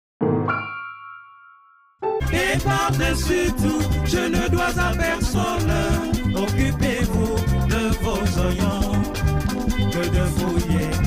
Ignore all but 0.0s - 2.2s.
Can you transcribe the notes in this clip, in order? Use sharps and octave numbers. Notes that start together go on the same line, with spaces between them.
G#2 B2 D#3 A3 E4
C#6 E6 F6 D7
G4 A4 A5